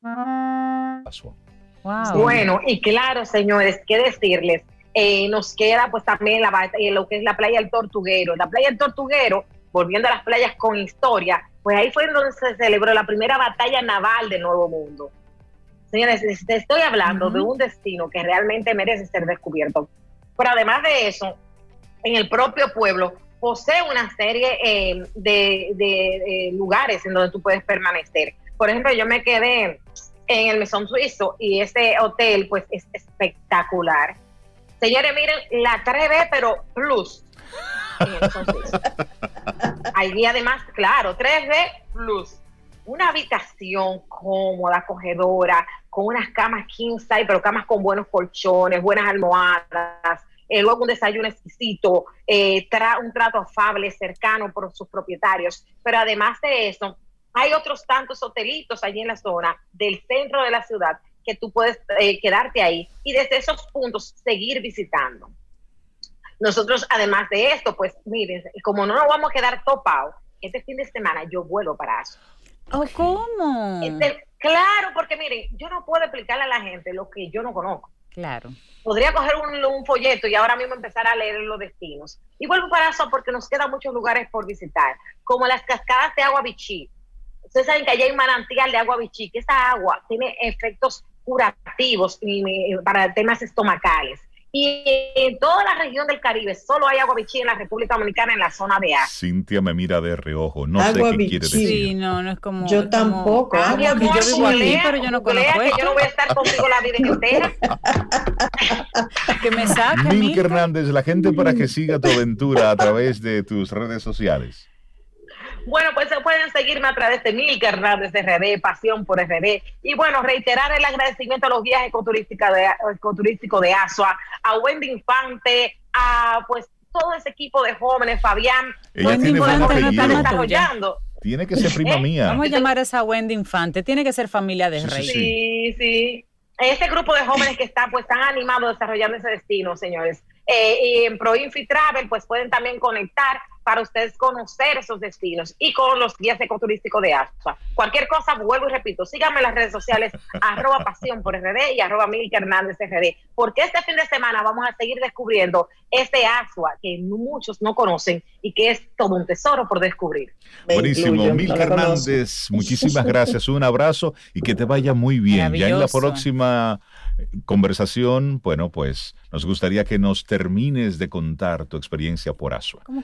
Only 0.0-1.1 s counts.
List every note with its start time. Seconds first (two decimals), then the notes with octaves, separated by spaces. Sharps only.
0.04 A#3
0.15 B3
0.24 C4